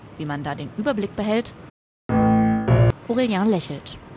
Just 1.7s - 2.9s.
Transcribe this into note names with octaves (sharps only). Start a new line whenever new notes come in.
A1
A#1